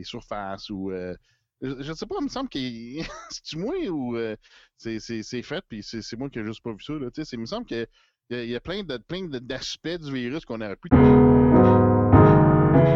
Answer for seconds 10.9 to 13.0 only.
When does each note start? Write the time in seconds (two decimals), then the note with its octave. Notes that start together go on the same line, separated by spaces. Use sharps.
10.91 E1 E2 C#3 G#3 B3
11.51 G#2 F#3 B3 D#4
12.12 F#1 F#2 D#3 G#3 D#4
12.74 C#3 E3